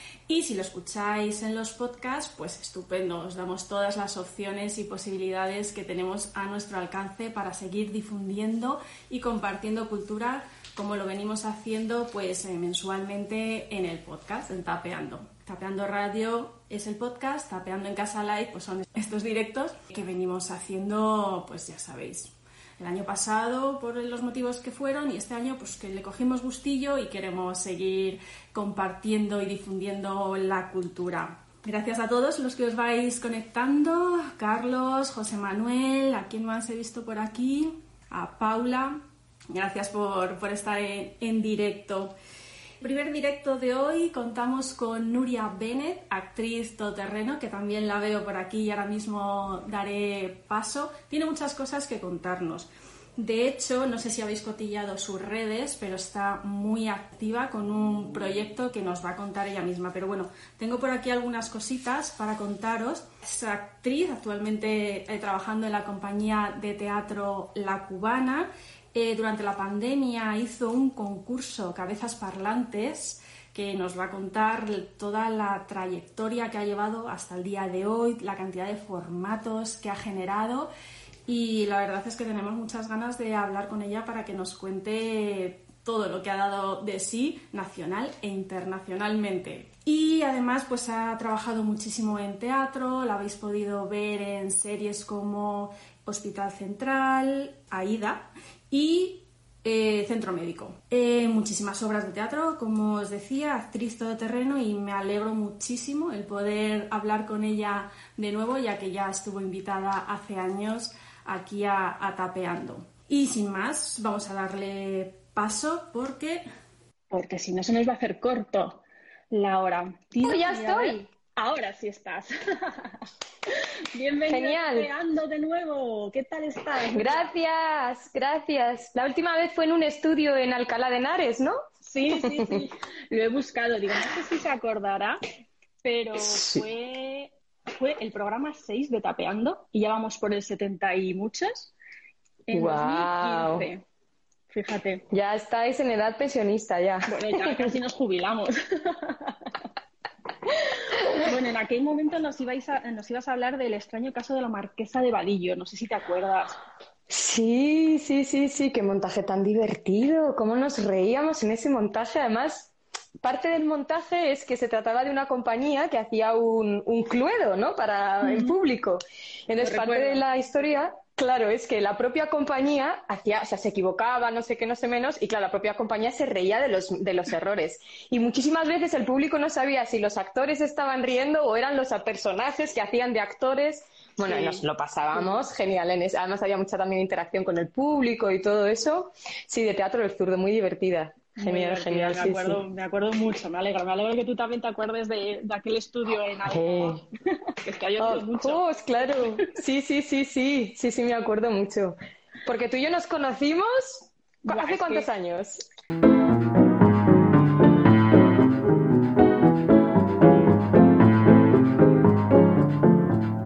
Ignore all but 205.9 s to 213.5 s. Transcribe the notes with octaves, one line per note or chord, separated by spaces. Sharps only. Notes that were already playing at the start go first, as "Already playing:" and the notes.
Already playing: E3
A3 C4 E4
A#2
F#3 B3 D#4
G#2
D#3 F#3
D3
F3 A3 D4
A2
F#3 A3 C4 D#4
C3
D#3 G#3
B2
G#3 B3 D#4 F#4
E3
A3 C#4 E4
G2
E3 G#3 C#4 F4
G#2
F3 A3 C4 F4
A2
E3 A3 C4
C3
D#3 G#3 C4
G#2
F3 G#3 C#4
D3
F3 A3
A2